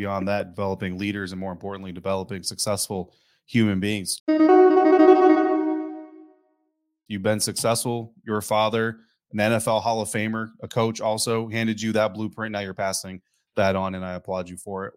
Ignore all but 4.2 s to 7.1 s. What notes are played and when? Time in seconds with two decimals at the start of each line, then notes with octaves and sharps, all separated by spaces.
4.28 D#4
4.39 D#4
4.48 F#4
4.70 D#4
4.76 F#4
4.84 D#4
4.92 F#4
4.99 D#4
5.07 F#4
5.15 D#4
5.21 F#4
5.29 D#4
5.36 F#4
5.44 D#4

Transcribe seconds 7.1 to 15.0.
You've been successful. You're a father an NFL Hall of Famer, a coach also handed you that blueprint. Now you're passing that on, and I applaud you for it.